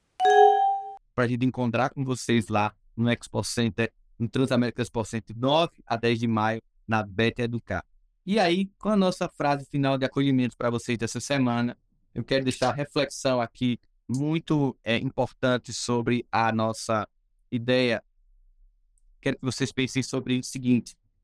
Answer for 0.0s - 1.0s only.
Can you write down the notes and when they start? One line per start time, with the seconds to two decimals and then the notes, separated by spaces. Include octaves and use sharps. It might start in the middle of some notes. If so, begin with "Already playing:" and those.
0.20 F#5
0.25 G#4
0.30 G5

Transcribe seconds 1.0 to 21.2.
para a gente encontrar com vocês lá no Expo Center, no Transamérica Expo Center, 9 a 10 de maio, na Bet Educar. E aí, com a nossa frase final de acolhimento para vocês dessa semana, eu quero deixar reflexão aqui muito é, importante sobre a nossa ideia. Quero que vocês pensem sobre o seguinte: